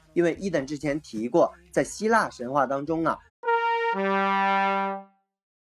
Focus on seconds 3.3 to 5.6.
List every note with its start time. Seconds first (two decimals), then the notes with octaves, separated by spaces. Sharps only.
3.44 A#4
3.94 G3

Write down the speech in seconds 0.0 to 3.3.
因为伊登之前提过，在希腊神话当中呢。